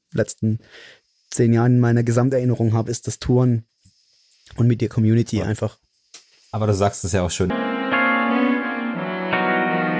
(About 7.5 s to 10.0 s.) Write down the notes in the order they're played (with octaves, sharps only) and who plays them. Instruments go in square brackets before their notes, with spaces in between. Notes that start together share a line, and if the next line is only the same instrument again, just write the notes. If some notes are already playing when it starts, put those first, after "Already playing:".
Already playing: [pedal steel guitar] E3 G#3 C#4 [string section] A#3 C4
[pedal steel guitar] D4 F4 G#4 C#5 F5
[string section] B3 C#4
A#3 C4
E3 F#3
[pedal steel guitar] G3 B3 D#4 F#4 A#4
[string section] D#3 F3